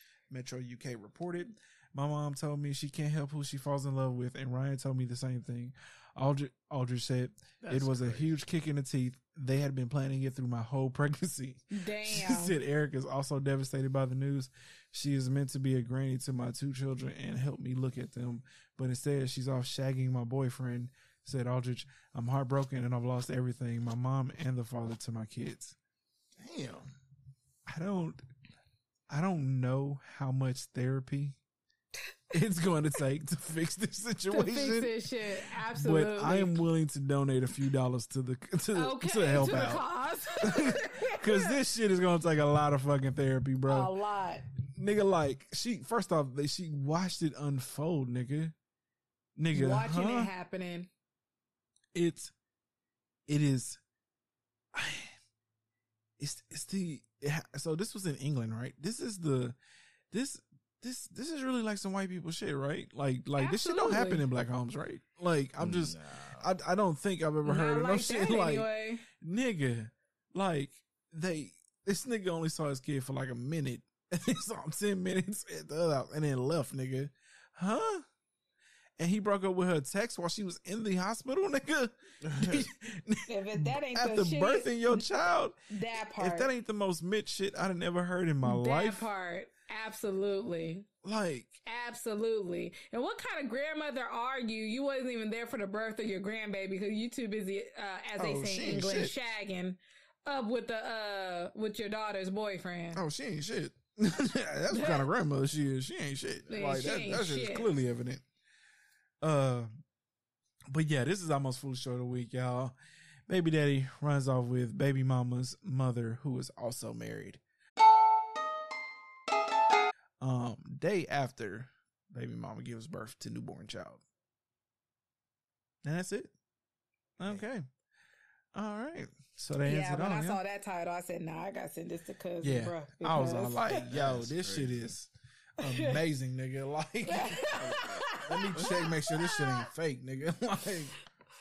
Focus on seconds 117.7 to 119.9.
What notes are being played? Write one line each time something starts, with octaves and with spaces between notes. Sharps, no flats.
A4 F#5
D#5
C6
G#4 E5
E5 A5
G#4 F5 F#5 G#5